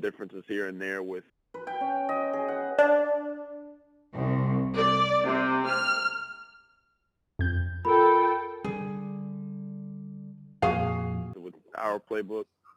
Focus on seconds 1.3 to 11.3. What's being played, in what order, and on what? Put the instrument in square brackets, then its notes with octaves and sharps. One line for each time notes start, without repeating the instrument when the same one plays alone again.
[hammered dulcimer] B4
G5
C#4
D#5
G#4
F#5
[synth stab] D4
[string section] C2
D5
C3
F6
[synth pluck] F2 G6
[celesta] F4 A#4 B5 [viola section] A4 G5
[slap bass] D3 G3 [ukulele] G#4
[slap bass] F2 A#2 A#3 [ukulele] F#4 G#4 F5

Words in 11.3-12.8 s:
with our playbook,